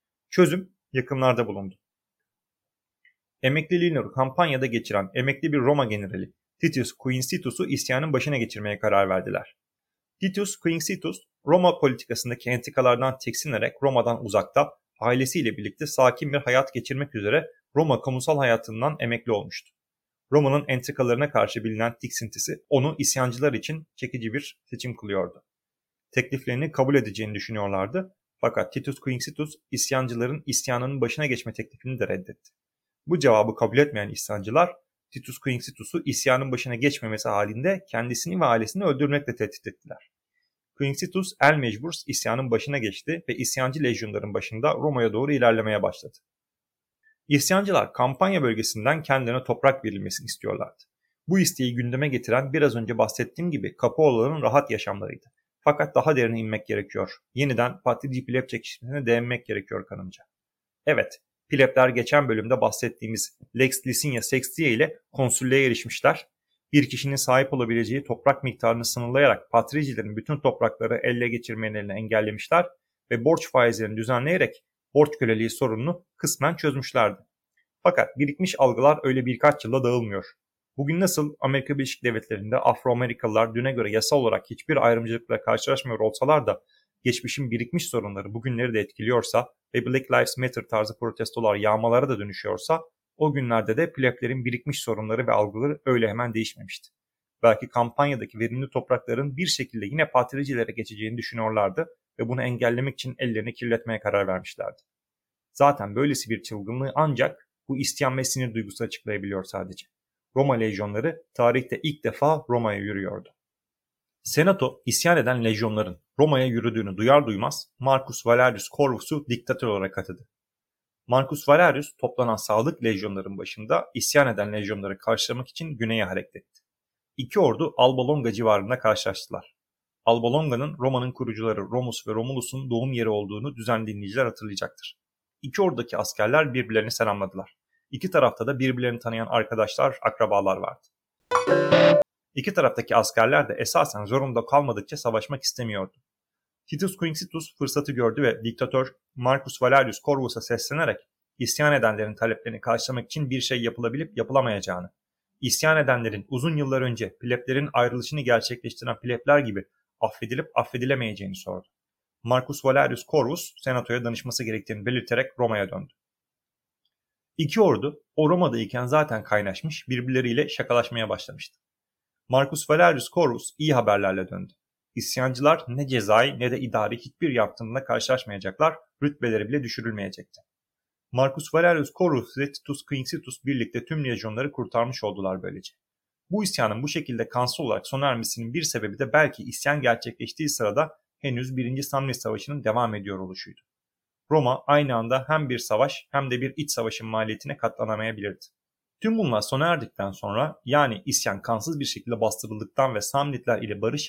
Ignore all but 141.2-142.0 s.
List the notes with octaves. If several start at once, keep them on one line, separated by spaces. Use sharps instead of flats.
B4 C#6
D3 F3 G4 B4 C#5
E3 D4 C5 D5 E5